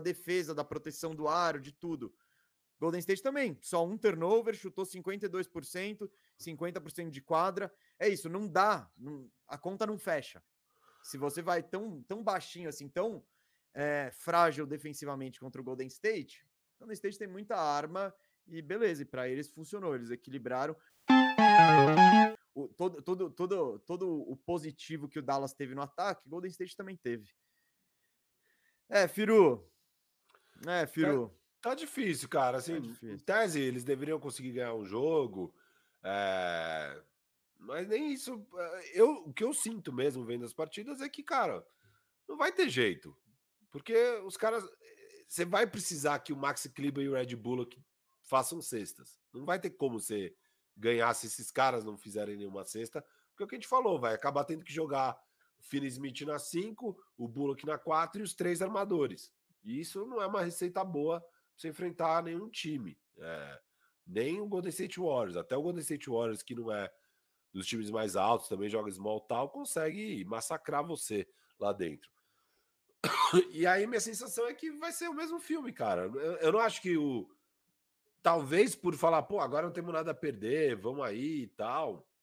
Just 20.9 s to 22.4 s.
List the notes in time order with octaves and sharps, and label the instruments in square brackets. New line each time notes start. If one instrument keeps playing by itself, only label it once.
[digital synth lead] C4 [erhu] A5
[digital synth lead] A3 [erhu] G#5
[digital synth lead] G#3
E3
D#3
C#3
D#3
[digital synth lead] F#3 [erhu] G#5
[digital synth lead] A3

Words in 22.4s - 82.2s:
o, todo, todo, todo, todo o positivo que o Dallas teve no ataque, Golden State também teve. É, Firu. É, Firu. Tá, tá difícil, cara. Assim, tá difícil. em tese, eles deveriam conseguir ganhar um jogo. É... Mas nem isso. É, eu, o que eu sinto mesmo vendo as partidas é que, cara, não vai ter jeito. Porque os caras. Você vai precisar que o Max Kleber e o Red Bullock façam cestas. Não vai ter como você ganhar se esses caras não fizerem nenhuma cesta. Porque é o que a gente falou, vai acabar tendo que jogar Finney Smith na 5, o Bullock na 4 e os três armadores. E isso não é uma receita boa você enfrentar nenhum time. É, nem o Golden State Warriors. Até o Golden State Warriors, que não é dos times mais altos, também joga small tal, consegue massacrar você lá dentro. E aí minha sensação é que vai ser o mesmo filme, cara. Eu, eu não acho que o. Talvez por falar, pô, agora não temos nada a perder, vamos aí e tal.